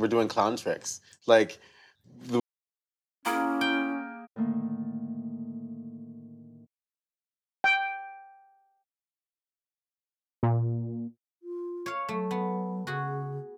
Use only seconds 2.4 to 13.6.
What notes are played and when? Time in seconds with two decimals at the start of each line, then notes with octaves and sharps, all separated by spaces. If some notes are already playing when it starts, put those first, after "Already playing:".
3.26 A#3 C#4 E4 G#4 A#4
3.61 G5
4.36 A2 D3 D#3 A3 A#3
7.64 G5
10.43 A#2
11.43 F4
11.86 C#5 F5
12.09 F#3 A3
12.31 B3
12.87 C#3 F#4 G#4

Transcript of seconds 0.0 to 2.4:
we're doing clown tricks, like the